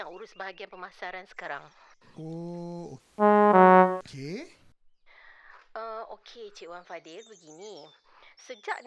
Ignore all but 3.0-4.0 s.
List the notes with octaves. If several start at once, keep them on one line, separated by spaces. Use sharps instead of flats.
G#3
F#3